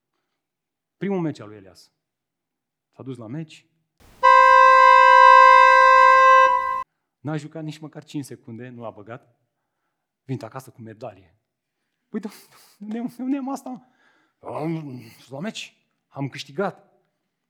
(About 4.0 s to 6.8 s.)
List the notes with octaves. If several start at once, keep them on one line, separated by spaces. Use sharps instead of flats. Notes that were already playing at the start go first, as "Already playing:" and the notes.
C5 B5